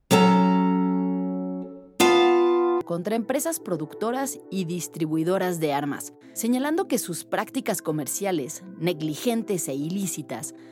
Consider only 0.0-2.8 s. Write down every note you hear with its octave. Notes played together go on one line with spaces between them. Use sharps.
F#3 C#4 A4 A5 A#5
B3 F4 F5 A5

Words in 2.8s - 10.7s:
contra empresas productoras y distribuidoras de armas, señalando que sus prácticas comerciales, negligentes e ilícitas,